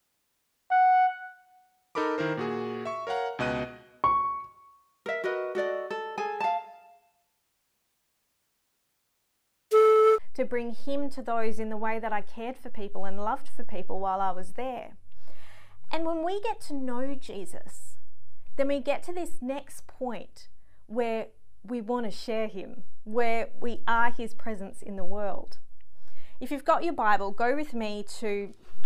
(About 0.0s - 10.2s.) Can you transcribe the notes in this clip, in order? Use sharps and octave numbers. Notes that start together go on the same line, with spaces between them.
F#5
D#4 A4 A#4 B5 D6
D#3 E4 A#4 C5
A#2 F#4 G#4
E5 C#6
A#4 C#5 F5 F#5 A#5
C#2 B2 D#5 F#6 D#7
C#6
A#4 E5
F#4 A#4 B4 D#5
F#4 A4 D5 D#5
A4
G#4 A4 G#5
F5 A5
A4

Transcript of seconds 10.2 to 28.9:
to bring Him to those in the way that I cared for people and loved for people while I was there. And when we get to know Jesus, then we get to this next point where we want to share Him, where we are His presence in the world. If you've got your Bible, go with me to